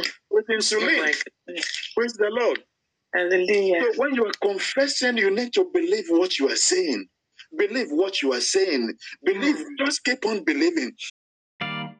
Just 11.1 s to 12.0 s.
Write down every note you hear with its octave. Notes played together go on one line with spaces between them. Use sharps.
D#3 G3 A#3 D5 F5